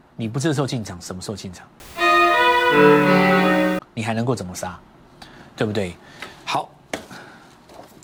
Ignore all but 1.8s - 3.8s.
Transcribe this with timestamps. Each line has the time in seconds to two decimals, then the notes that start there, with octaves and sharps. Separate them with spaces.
1.97 F4 D#5
2.32 B4
2.70 D3 F#3
3.02 F#3 G4
3.35 D#4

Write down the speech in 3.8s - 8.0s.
你还能够怎么杀？对不对？好，